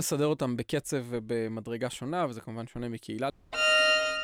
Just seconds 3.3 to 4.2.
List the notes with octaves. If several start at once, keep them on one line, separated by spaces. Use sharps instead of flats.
D#5 F6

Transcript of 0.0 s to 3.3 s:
לסדר אותם בקצב ובמדרגה שונה, וזה כמובן שונה מקהילה